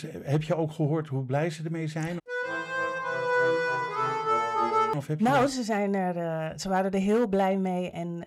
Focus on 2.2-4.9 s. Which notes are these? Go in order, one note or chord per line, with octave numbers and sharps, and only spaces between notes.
B4
A2 E3 C5
A2 E3
C3 E3 B4
C3 E3
C3 D#3
G#4
C3 D#3 A4
A#2 A4
A#2 G#4
A4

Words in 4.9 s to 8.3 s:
Of heb je Nou, ze, zijn er, eh, ze waren er heel blij mee en